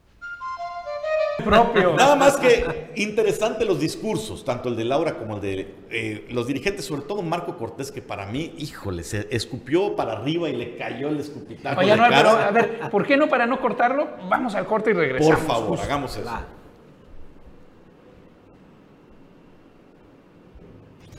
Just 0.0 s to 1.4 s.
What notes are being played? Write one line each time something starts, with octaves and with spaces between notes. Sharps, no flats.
F6
C6
F5
D5
D#5
D5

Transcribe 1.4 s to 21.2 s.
propio. Nada más que interesante los discursos, tanto el de Laura como el de eh, los dirigentes, sobre todo Marco Cortés, que para mí, híjole, se escupió para arriba y le cayó el escupitajo Oye, de no, pero, a ver, ¿por qué no para no cortarlo? Vamos al corte y regresamos. Por favor, justo. hagamos eso. Va.